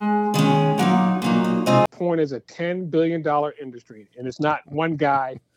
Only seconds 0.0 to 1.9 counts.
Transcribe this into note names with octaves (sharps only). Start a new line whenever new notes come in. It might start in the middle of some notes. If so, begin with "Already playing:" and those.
Already playing: G#3
D#3 G#3 C#4
A#2 F#3 A#3 D#4 F#5
A#2 F#3 A#3 D#4
D#5
C3 F3 G#3 C4 D#4 D#5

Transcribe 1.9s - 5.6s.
porn is a ten billion dollar industry, and it's not one guy